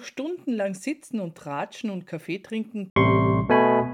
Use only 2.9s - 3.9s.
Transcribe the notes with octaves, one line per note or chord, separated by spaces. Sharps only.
A1 C3 G3 C6 C#6
B2 A3 G#5 B5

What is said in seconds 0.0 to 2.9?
stundenlang sitzen und tratschen und Kaffee trinken